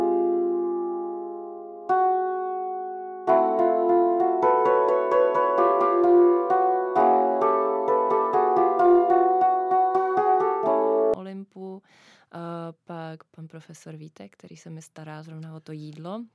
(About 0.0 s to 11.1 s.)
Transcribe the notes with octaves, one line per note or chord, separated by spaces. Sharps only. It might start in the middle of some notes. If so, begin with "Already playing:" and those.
Already playing: G#3 C4 F4 G4
F#4
A3 C4 E4 F#4
F4
F4
F#4
A4 B4
B4 C#5
B4 C#5
B4 C#5
B4 C#5
F4 G4
F4 G4
F4
F#4
A#3 C#4 E4 F#4 G#4
G4 A4
A4 B4
G4 A4
F#4 G#4
F4 G4
F4
F#4
F#4
F#4
F#4
F#4 G#4
G4 A4
A3 C#4 E4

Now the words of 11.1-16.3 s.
Olympu, pak pan profesor Vítek, který se mi stará zrovna o to jídlo,